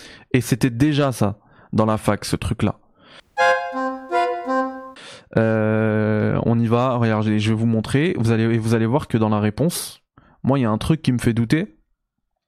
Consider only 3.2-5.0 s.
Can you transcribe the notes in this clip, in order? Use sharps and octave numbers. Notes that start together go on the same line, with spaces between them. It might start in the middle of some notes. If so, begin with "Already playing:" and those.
C5 F5 G#5
C4
F4 B4 F5
C4